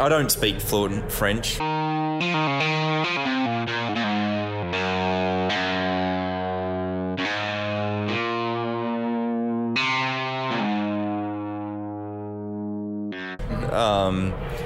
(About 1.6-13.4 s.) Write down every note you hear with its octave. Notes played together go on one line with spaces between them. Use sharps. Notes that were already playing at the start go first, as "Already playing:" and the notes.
Already playing: D#3
F3
D#3
C#3
D#3
F3
C#3
C3
A#2
A#2
G#2
A#2
G#2
F2
F#2
G#2
F#2
F#2
G#2
A#2
C3
A#2
G#2
F#2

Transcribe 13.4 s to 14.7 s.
Um,